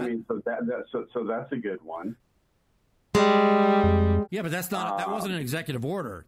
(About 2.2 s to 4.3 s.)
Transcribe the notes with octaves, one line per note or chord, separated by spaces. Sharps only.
G3 G#3
F2